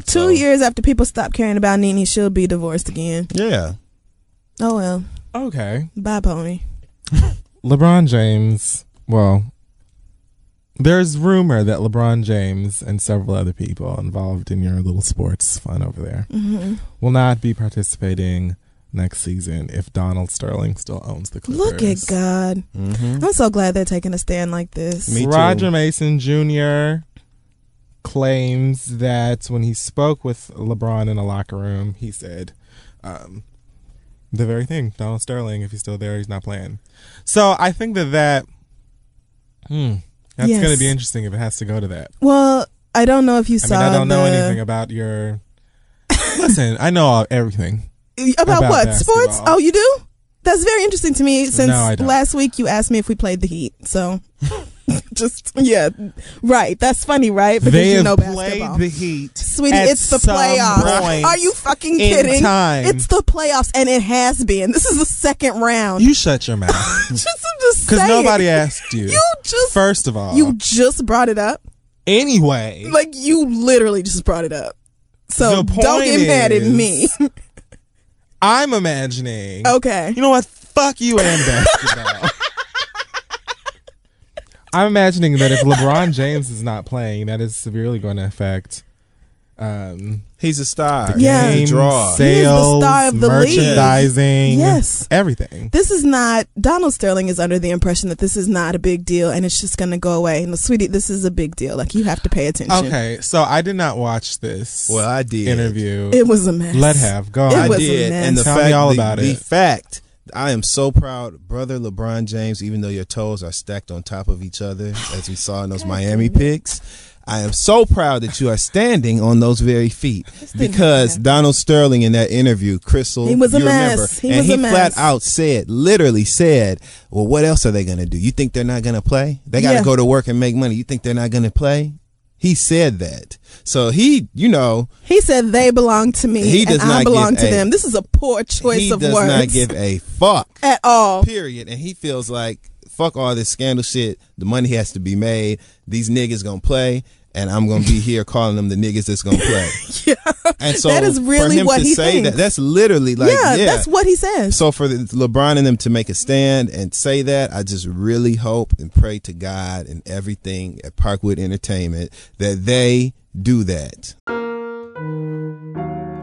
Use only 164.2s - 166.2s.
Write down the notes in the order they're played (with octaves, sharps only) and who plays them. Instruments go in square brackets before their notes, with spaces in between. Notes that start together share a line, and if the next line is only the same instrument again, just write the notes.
[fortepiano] A#3 F6
[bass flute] D#3 [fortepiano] B4
[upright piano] D#2 F#3 F5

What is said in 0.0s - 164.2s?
Two years after people stop caring about Nene, she'll be divorced again. Yeah. Oh well, Okay. bye, pony. LeBron James, well, there's rumor that LeBron James and several other people involved in your little sports fun over there hmm will not be participating next season if Donald Sterling still owns the Clippers. Look at God. Mm-hmm. I'm so glad they're taking a stand like this. Me too. Roger Mason Jr. claims that when he spoke with LeBron in a locker room, he said um, the very thing. Donald Sterling, if he's still there, he's not playing. So I think that that, hmm, that's Yes. going to be interesting if it has to go to that. Well, I don't know if you I saw. mean, I don't know anything about your. Listen, I know everything. about, about what basketball. sports. Oh, you do. That's very interesting to me. Since No, last week you asked me if we played the Heat, so just yeah, right. That's funny, right? Because they you know played basketball. the Heat. Sweetie, it's the playoffs. Are you fucking kidding? time. It's the playoffs, and it has been. This is the second round. You shut your mouth. just, just Because nobody asked you. You just First of all, you just brought it up. anyway. Like you literally just brought it up. So don't get mad at me. I'm imagining. okay. You know what? Fuck you and basketball. I'm imagining that if LeBron James is not playing, that is severely going to affect um, He's a star. Yeah. He's a draw. He the sales, star of the league. merchandising, Yes. everything. This is not Donald Sterling is under the impression that this is not a big deal and it's just gonna go away. And sweetie, this is a big deal. Like you have to pay attention. Okay, so I did not watch this Well, I did. interview. It was a mess. Let have go It. I was a did, mess. and the Tell fact, me all the, about the it. fact, I am so proud, brother LeBron James. Even though your toes are stacked on top of each other, as we saw in those Miami pics, I am so proud that you are standing on those very feet. Because. Donald Sterling in that interview, Crystal, He was a you remember. He and was he a mess. flat out said, literally said, "Well, what else are they going to do? You think they're not going to play? They got to Yeah. go to work and make money. You think they're not going to play?" He said that. So he, you know, He said they belong to me He does and I not belong give to a- them. This is a poor choice he of does words not give a fuck. at all. period. And he feels like fuck all this scandal shit. The money has to be made. These niggas gonna play, and I'm gonna be here calling them the niggas that's gonna play. Yeah. And so That is for really him what to he say thinks. that, that's literally like yeah, yeah. that's what he says. so for the, LeBron and them to make a stand and say that, I just really hope and pray to God and everything at Parkwood Entertainment that they do that,